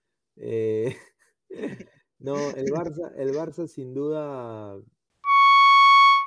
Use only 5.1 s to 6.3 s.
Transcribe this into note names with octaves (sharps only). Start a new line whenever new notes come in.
C#6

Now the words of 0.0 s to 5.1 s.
Eh, no, el Barça, el Barça sin duda